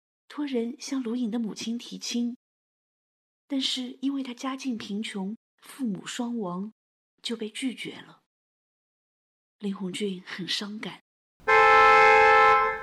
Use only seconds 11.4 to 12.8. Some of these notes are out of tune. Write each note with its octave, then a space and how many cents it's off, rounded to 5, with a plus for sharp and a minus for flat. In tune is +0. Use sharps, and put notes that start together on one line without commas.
A4 +0 C5 +0 G#5 -10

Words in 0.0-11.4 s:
托人向卢颖的母亲提亲，但是因为他家境贫穷，父母双亡，就被拒绝了。林鸿俊很伤感，